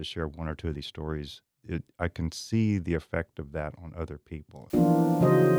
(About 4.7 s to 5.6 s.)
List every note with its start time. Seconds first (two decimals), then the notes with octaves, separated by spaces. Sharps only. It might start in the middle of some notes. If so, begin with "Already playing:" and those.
4.73 E3 F3 A#3 B3 D4 F4
5.21 C#3 E3 F#3 C5 D#5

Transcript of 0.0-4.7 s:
share one or two of these stories, it, I can see the effect of that on other people